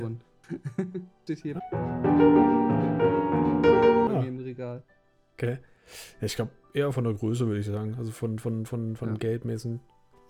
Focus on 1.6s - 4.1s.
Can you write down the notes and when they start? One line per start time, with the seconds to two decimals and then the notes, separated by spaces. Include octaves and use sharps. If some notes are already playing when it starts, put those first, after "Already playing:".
Already playing: F#5
1.72 E2 B2 F#3
2.04 E2 D3 G3 B3 D4 G4
2.20 A#4
2.36 A#2 G3 A#3 G4
2.69 D2 C#3 E3
2.99 G2 F#3 C#4 A#4
3.32 E2 D3 F#3 A#3
3.64 A#2 F#3 A#3 A#4
3.73 G4
3.82 A#4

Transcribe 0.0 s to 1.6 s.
gewonnen. Steht hier ah.